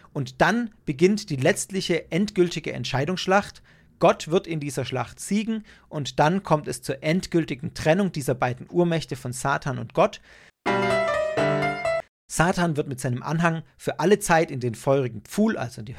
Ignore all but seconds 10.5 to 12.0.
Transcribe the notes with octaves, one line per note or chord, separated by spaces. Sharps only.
B2 G3 F5
F5
E5
D5
D#5
D3 G3 E5
F5
E5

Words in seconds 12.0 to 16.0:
Satan wird mit seinem Anhang für alle Zeit in den feurigen Pfuhl, also in die